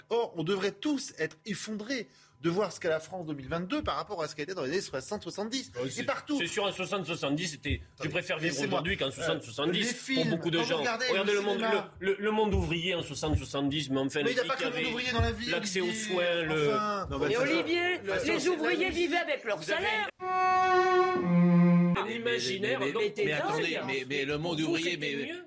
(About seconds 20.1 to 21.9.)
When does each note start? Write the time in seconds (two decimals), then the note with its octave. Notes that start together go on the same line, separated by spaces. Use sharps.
20.24 F#4
21.19 F3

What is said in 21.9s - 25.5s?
un imaginaire. Mais- attendez, mais, le monde ouvrier, mais,